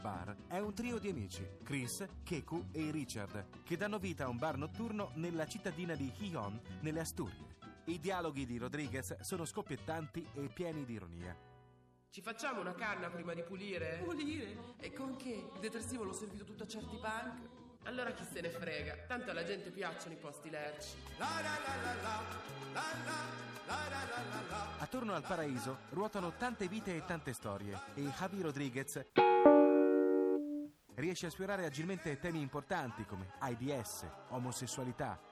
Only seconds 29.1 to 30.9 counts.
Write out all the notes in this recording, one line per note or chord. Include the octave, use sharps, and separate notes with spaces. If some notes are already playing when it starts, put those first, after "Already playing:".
F#4 A#4 G#5
D4